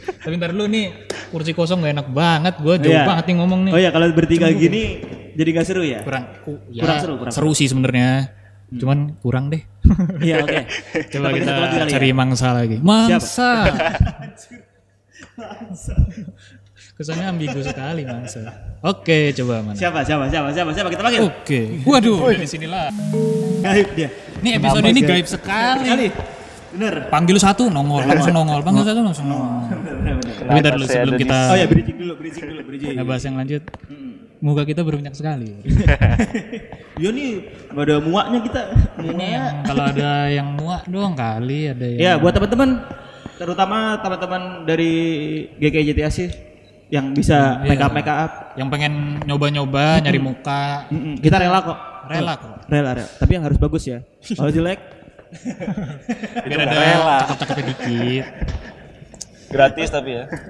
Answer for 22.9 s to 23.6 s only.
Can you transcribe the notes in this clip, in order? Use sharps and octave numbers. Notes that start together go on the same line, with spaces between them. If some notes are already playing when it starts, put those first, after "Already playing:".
Already playing: G#3
D#3
A#3 A4
F3
F#3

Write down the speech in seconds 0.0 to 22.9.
Tapi ntar dulu nih kursi kosong gak enak banget. Gue jauh Iya. banget nih ngomong nih. Oh ya kalau bertiga gini jadi gak seru ya? Kurang ku- ya, Kurang seru, kurang seru sih sebenarnya. Cuman kurang deh. Iya oke. Coba pakai kita kali ya? cari mangsa lagi. Mangsa. Kesannya ambigu sekali mangsa. Oke, coba mana? Siapa siapa siapa siapa siapa kita panggil? Oke. Waduh, dari sini lah.